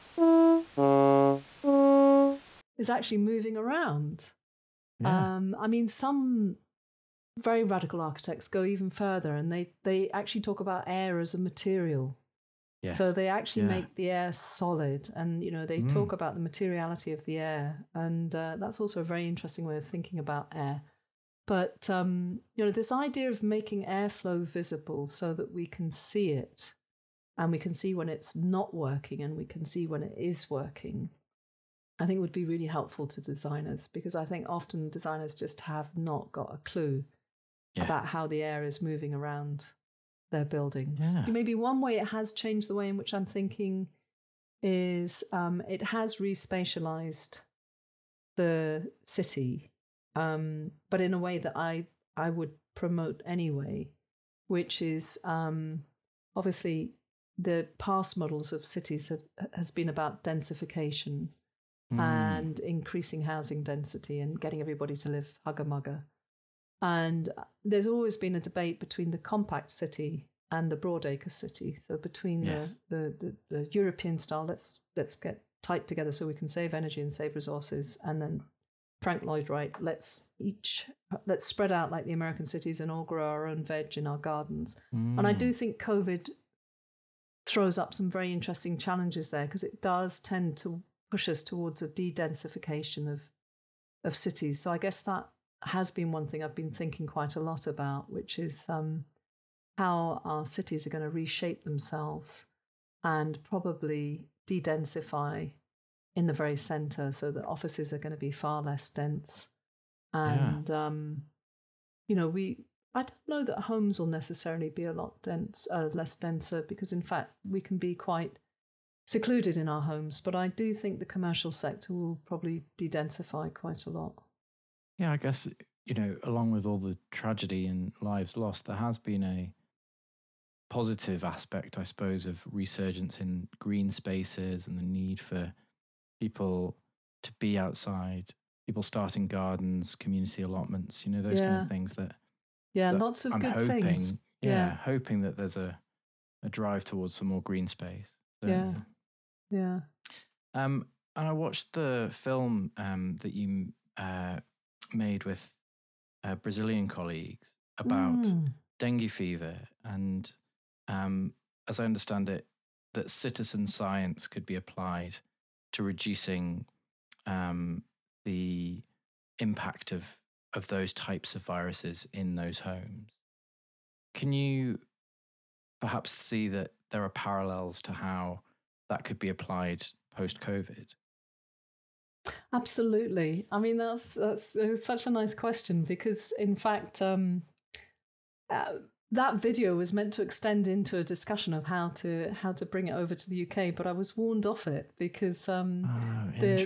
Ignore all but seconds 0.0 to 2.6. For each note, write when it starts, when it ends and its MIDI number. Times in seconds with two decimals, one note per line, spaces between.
0.18 0.56 64
0.78 1.31 49
1.65 2.31 61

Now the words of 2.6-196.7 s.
is actually moving around. Yeah. Um, I mean, some very radical architects go even further and they, they actually talk about air as a material. Yes. So they actually yeah. make the air solid and, you know, they mm. talk about the materiality of the air. And uh, that's also a very interesting way of thinking about air. But, um, you know, this idea of making airflow visible so that we can see it and we can see when it's not working and we can see when it is working I think would be really helpful to designers because I think often designers just have not got a clue yeah. about how the air is moving around their buildings. Yeah. Maybe one way it has changed the way in which I'm thinking is um, it has respatialized the city, um, but in a way that I I would promote anyway, which is um, obviously the past models of cities have, has been about densification mm. and increasing housing density and getting everybody to live hugger mugger. And there's always been a debate between the compact city and the broadacre city. So between yes. the, the, the, the European style, let's let's get tight together so we can save energy and save resources, and then Frank Lloyd Wright, let's each let's spread out like the American cities and all grow our own veg in our gardens. Mm. And I do think COVID throws up some very interesting challenges there because it does tend to push us towards a de-densification of of cities. So I guess that has been one thing I've been thinking quite a lot about, which is um, how our cities are going to reshape themselves and probably de-densify in the very centre, so that offices are going to be far less dense. And yeah. um, you know, we I don't know that homes will necessarily be a lot dense, uh, less denser, because in fact we can be quite secluded in our homes. But I do think the commercial sector will probably de-densify quite a lot. Yeah, I guess you know, along with all the tragedy and lives lost, there has been a positive aspect, I suppose, of resurgence in green spaces and the need for people to be outside, people starting gardens, community allotments, you know, those yeah. kind of things that. Yeah, that lots of I'm good hoping, things. Yeah, yeah, hoping that there's a, a drive towards some more green space. Yeah. Yeah. Um, and I watched the film um, that you uh, made with uh, Brazilian colleagues about mm. dengue fever. And um, as I understand it, that citizen science could be applied to reducing um, the impact of, of those types of viruses in those homes. Can you perhaps see that there are parallels to how that could be applied post COVID? Absolutely. I mean, that's that's uh, such a nice question because, in fact, um, uh, that video was meant to extend into a discussion of how to how to bring it over to the UK, but I was warned off it because um, oh, the